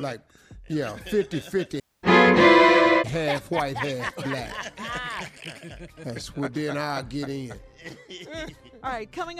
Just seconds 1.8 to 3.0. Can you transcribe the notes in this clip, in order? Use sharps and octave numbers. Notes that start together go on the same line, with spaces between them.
F#3 B3 F4 G#4 A4
E4 F4 B4 C5 D5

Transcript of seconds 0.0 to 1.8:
like, yeah, 50-50,